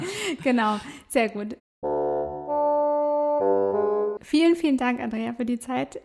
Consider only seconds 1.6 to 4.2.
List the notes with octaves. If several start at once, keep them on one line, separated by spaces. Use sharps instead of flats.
D2
D4
G2
G#3